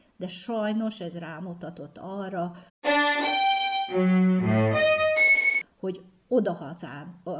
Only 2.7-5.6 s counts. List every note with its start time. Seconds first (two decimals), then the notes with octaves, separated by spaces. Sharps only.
2.85 D4
3.24 G5
3.89 F#3
4.42 A2
4.74 D#5
5.17 C#7